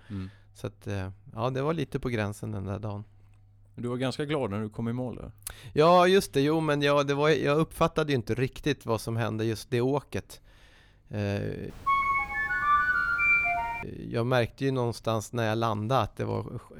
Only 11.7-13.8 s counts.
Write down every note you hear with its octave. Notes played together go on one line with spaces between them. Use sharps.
C#6
C#7
G#5
A6
F#6
D6
F#6
F6
D7
F5
A#5